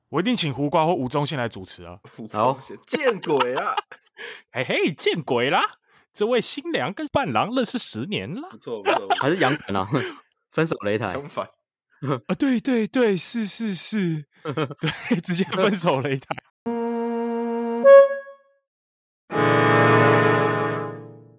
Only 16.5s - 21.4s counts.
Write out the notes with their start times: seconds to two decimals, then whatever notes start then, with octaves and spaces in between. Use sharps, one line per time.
16.66 A#3
17.84 C#5
19.32 A#2 D3 E3 G#3